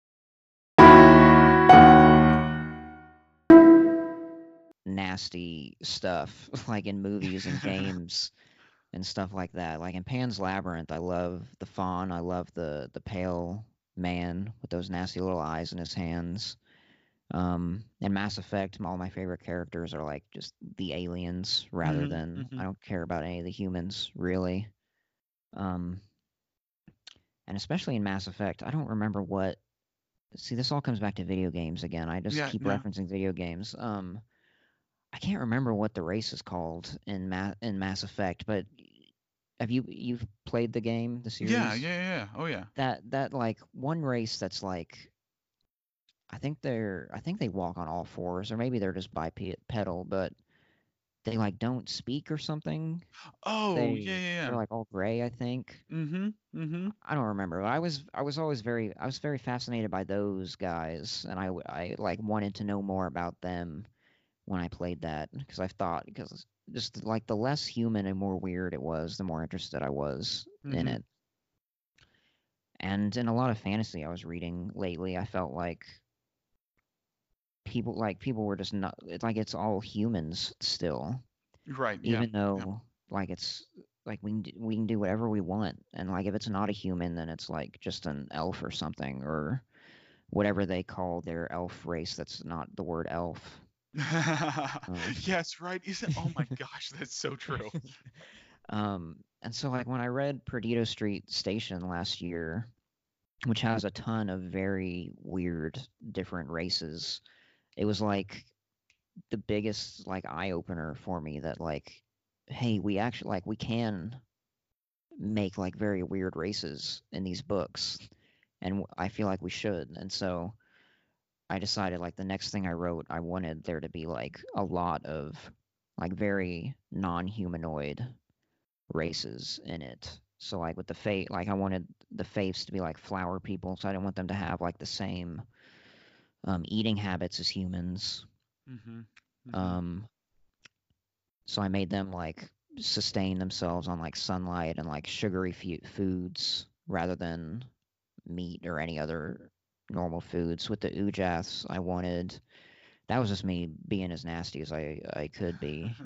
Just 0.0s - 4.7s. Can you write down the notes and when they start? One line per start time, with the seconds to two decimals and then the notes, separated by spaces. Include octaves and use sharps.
0.78 D#2 E4 F#4 B5
1.69 D#2 F#5
3.50 E4